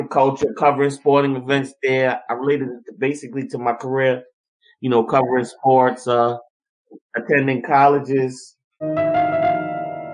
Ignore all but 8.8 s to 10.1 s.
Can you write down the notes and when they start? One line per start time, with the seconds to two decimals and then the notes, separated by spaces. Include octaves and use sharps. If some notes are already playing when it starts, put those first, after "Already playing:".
Already playing: D#3 D#5
8.97 E5
9.14 F5
9.32 E5
9.42 F5